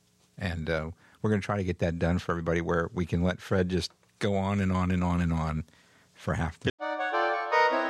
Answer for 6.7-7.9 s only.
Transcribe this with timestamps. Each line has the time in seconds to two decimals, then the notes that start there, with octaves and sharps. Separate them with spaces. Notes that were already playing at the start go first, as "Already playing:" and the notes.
6.81 D#4 D5 F#5
6.99 C#5 F#5
7.13 F4 A4 D5 G5
7.33 C#6
7.52 A#4 B4 D#5 A#5 C#6 D#6
7.72 C4 E4 C#5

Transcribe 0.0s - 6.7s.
and uh, we're going to try to get that done for everybody, where we can let Fred just go on and on and on and on for half the show.